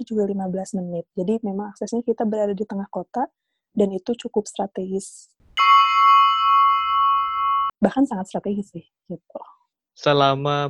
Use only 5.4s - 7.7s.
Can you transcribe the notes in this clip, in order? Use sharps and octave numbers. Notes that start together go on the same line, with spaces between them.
C#6 E6 C7 F#7